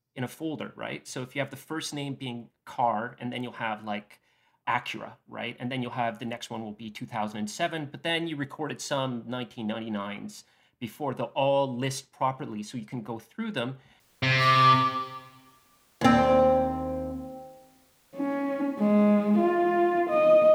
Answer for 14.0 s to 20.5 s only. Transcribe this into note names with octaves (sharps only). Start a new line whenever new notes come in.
C3
D6
D#2 C4
C#4
G#3
F4
D#5